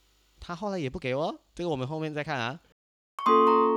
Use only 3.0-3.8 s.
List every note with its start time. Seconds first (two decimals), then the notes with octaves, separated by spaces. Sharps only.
3.19 C#6
3.26 A#3 C#4 F4 A4 C6 D#6
3.47 A#5 C#6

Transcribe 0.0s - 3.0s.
他后来也不给哦，这个我们后面再看啊。